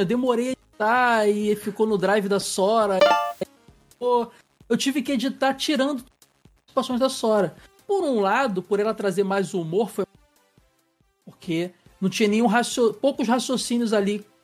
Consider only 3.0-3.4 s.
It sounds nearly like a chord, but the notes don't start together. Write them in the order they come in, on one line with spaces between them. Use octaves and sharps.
D5 F5 A5